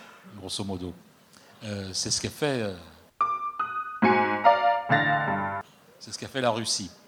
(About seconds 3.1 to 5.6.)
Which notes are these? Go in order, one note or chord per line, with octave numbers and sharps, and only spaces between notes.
D6
D#6 F#6
G#2 F#4 G#5 C#7
D5 F5 A#5
A1 D3 F5 A6 A#6
G2